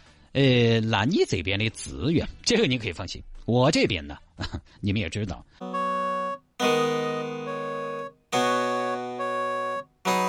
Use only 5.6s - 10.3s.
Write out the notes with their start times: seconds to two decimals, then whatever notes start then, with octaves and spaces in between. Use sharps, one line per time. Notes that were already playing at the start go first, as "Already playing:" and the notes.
Already playing: F#3 B3
5.73 C#5
6.60 D#3 G#3 B3 D#5
7.46 C#5
8.33 B2 B3 F#4 C#5
9.19 C#5
10.05 F#3 D#4 G#4 B4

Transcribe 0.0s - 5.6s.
呃，那你这边的资源，这个你可以放心。我这边呢，你们也知道，